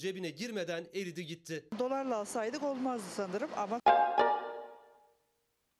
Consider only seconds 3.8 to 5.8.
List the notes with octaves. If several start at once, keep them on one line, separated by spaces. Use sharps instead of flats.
C5 F5 G#5
A#4 D5 G#5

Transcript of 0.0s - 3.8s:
cebine girmeden eridi gitti. Dolarla alsaydık olmazdı sanırım ama